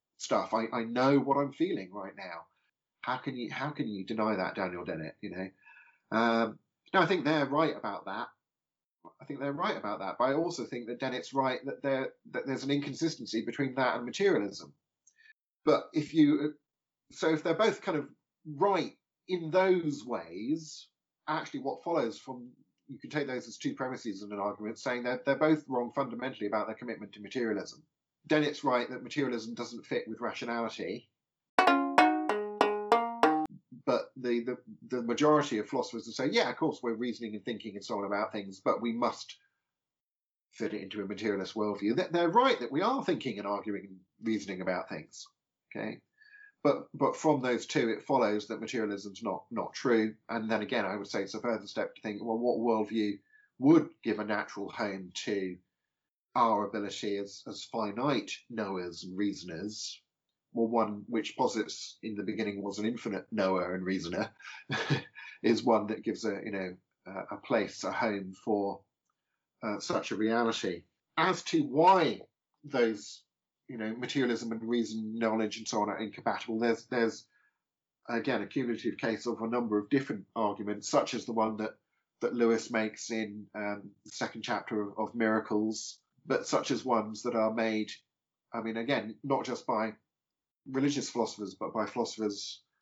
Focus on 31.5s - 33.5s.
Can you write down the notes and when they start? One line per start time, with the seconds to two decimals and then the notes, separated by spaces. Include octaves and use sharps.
31.59 F#4
31.67 C#4 F4
31.98 D#4 F#4
32.29 G#3
32.61 G#3
32.92 A#3
33.23 D#3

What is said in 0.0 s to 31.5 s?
stuff. I, I know what I'm feeling right now. How can you how can you deny that, Daniel Dennett? You know. Um, now I think they're right about that. I think they're right about that, but I also think that Dennett's right that there that there's an inconsistency between that and materialism. But if you so if they're both kind of right in those ways, actually what follows from you can take those as two premises in an argument, saying that they're both wrong fundamentally about their commitment to materialism. Dennett's right that materialism doesn't fit with rationality,